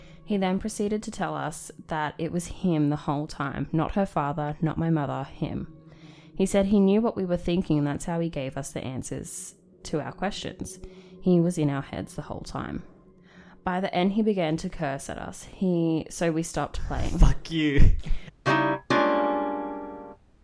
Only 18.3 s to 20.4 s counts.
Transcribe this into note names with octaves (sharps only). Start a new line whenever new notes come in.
C#3 F3 G3 G#3 D#4 E4
G3 G#3 A#3 C#4 D4 F4